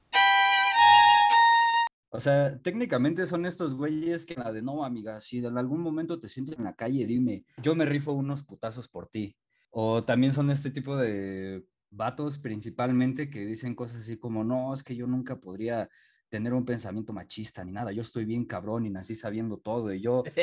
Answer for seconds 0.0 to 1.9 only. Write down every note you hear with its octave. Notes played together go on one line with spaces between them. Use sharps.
G5 B5
G#5 A#5
A#5